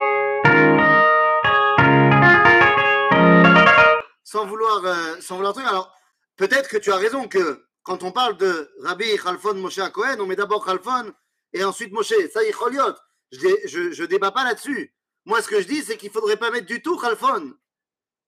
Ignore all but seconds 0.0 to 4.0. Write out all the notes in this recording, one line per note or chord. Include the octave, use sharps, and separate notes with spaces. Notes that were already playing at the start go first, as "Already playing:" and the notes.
Already playing: G#4 C#5
D#3 G#3 C#4 F4 A#4
A#4 D#5
G#4 C#5
C#3 G#3 C#4 F4 A#4
G#4
F4
G#4
F4 A#4
G#4 C#5
G#4 C#5
F3 G#3 C#4 A#4 D#5
C#5 F5
A#4 D#5
C#5 F5
A#4 D#5